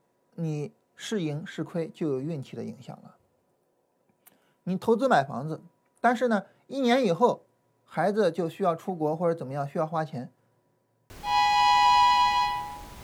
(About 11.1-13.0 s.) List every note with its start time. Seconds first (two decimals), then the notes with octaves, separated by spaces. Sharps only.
11.26 G#5 B5